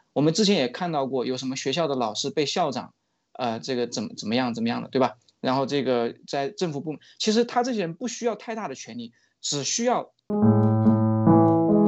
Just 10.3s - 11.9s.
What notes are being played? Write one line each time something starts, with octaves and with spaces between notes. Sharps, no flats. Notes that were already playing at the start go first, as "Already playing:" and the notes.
Already playing: G#3
A2
A2
E3
G#3